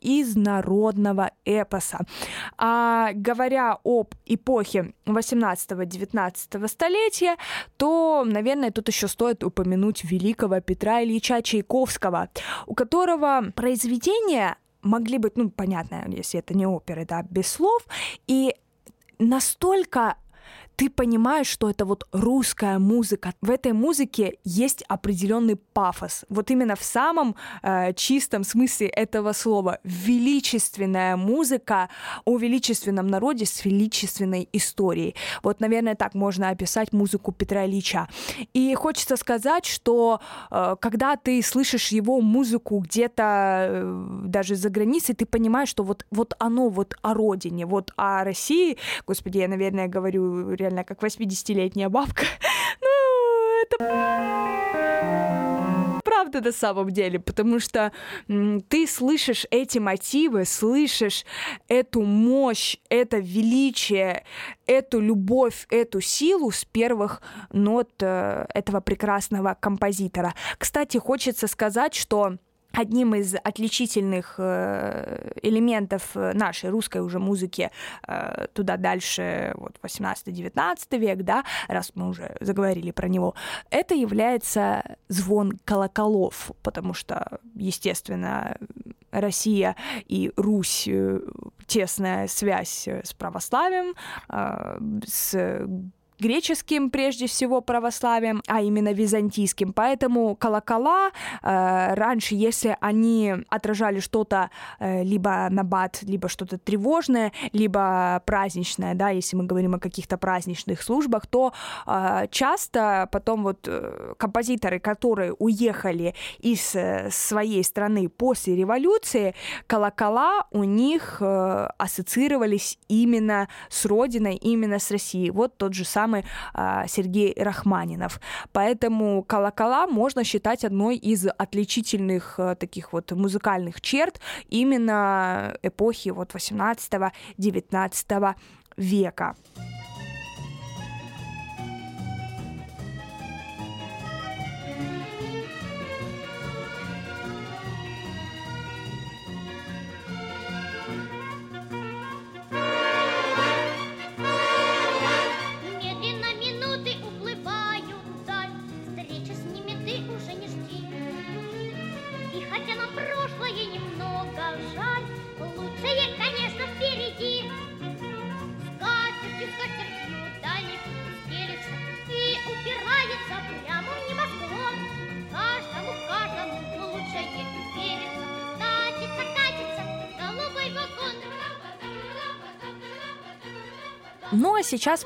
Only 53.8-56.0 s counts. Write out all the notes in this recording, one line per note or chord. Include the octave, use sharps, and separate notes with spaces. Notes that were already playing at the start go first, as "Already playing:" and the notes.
Already playing: A#3
C5
G#4
G4
D#4
F3
C4
F#3